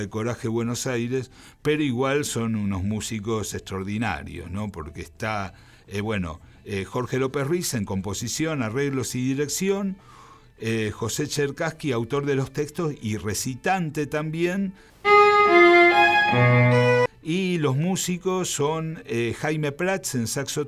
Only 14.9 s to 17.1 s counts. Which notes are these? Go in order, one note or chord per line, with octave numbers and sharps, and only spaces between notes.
G#4
F4
G#5
B2
B4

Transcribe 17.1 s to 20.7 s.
y los músicos son Jaime Prats en saxo